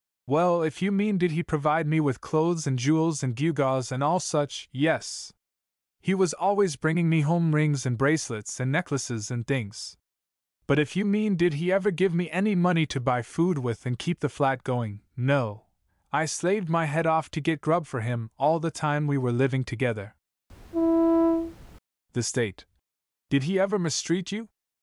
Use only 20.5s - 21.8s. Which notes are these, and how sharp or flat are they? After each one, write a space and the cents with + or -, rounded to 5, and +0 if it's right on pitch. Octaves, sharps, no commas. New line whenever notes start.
E4 +5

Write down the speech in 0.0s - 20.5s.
Well, if you mean did he provide me with clothes and jewels and gewgaws and all such, yes. He was always bringing me home rings and bracelets and necklaces and things. But if you mean did he ever give me any money to buy food with and keep the flat going, no. I slaved my head off to get grub for him all the time we were living together.